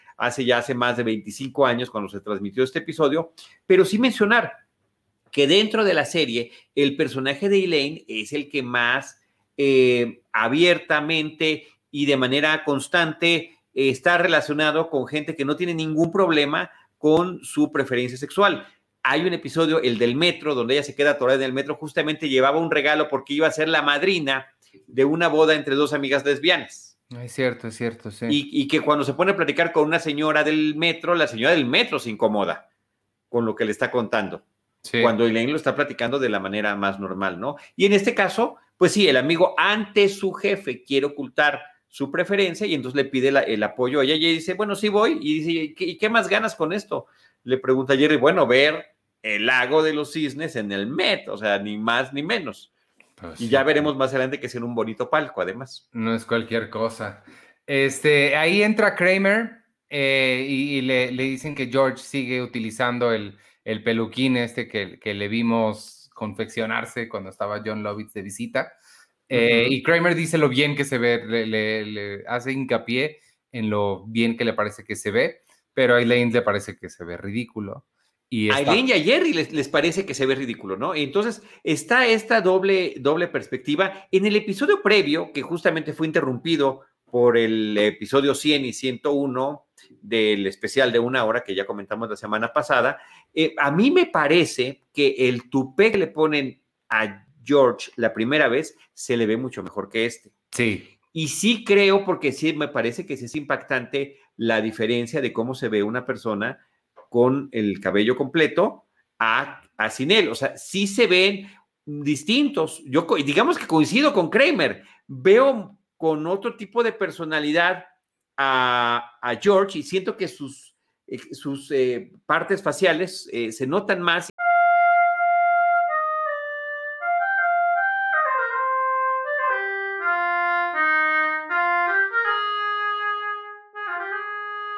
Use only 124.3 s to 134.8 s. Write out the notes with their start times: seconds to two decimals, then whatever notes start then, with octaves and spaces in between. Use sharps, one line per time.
124.40 F5
125.14 F5
125.90 D#5
126.26 D5
127.02 F5
127.20 G5
127.39 F5
127.76 G5
128.13 D#5
128.26 C5
128.39 A#4
128.51 C5
129.26 D5
129.38 C5
129.51 G4
130.01 F4
130.75 D#4
131.50 F4
131.88 G4
132.12 A#4
132.25 G#4
133.75 G#4
133.88 F4
134.00 G4
134.12 G#4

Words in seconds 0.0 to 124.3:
hace ya hace más de 25 años cuando se transmitió este episodio, pero sí mencionar que dentro de la serie el personaje de Elaine es el que más eh, abiertamente y de manera constante eh, está relacionado con gente que no tiene ningún problema con su preferencia sexual. Hay un episodio, el del metro, donde ella se queda atorada en el metro, justamente llevaba un regalo porque iba a ser la madrina de una boda entre dos amigas lesbianas. Es cierto, es cierto, sí. Y, que cuando se pone a platicar con una señora del metro, la señora del metro se incomoda con lo que le está contando. Cuando Elaine lo está platicando de la manera más normal, ¿no? Y en este caso, pues sí, el amigo ante su jefe quiere ocultar su preferencia y entonces le pide el apoyo a ella y ella dice, bueno, sí voy. Y dice, ¿y qué, más ganas con esto? Le pregunta a Jerry, bueno, ver el lago de los cisnes en el Met, o sea, ni más ni menos. Pues y ya veremos más adelante que es en un bonito palco, además. No es cualquier cosa. Este, ahí entra Kramer eh, y, le, dicen que George sigue utilizando el, el peluquín este que, que, le vimos confeccionarse cuando estaba John Lovitz de visita. Eh, y Kramer dice lo bien que se ve, le, hace hincapié en lo bien que le parece que se ve, pero a Elaine le parece que se ve ridículo. Y A Elaine y a Jerry les, parece que se ve ridículo, ¿no? Entonces está esta doble, doble perspectiva. En el episodio previo, que justamente fue interrumpido por el episodio 100 y 101 del especial de una hora que ya comentamos la semana pasada, eh, a mí me parece que el tupé que le ponen a George la primera vez, se le ve mucho mejor que este. Sí. Y sí creo, porque sí me parece que sí es impactante la diferencia de cómo se ve una persona con el cabello completo a, a sin él. O sea, sí se ven distintos. Yo digamos que coincido con Kramer. Veo con otro tipo de personalidad a, George y siento que sus, eh, sus eh, partes faciales eh, se notan más